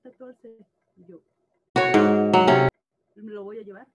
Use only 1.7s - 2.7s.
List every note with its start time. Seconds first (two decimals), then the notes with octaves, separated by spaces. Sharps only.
1.76 F#4 C#5
1.94 G#2
2.33 F#3
2.47 C3 C#4